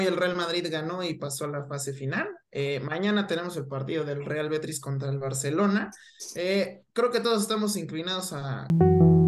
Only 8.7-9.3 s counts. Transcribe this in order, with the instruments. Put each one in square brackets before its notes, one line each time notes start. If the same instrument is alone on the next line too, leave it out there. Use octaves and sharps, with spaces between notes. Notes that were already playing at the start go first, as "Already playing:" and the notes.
Already playing: [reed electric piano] E3
F#2 F#4
E3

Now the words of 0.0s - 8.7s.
hoy el Real Madrid ganó y pasó a la fase final. Eh, mañana tenemos el partido del Real Betis contra el Barcelona. Eh, creo que todos estamos inclinados a